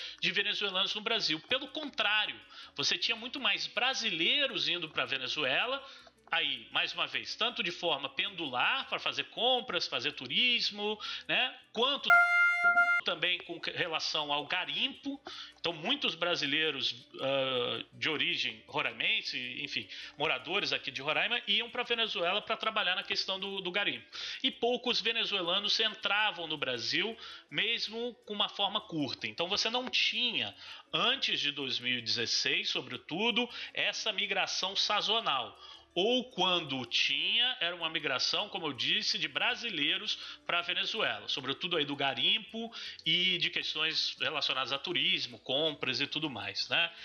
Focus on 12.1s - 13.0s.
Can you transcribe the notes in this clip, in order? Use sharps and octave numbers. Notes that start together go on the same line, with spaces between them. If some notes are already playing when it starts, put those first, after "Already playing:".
Already playing: F5
F5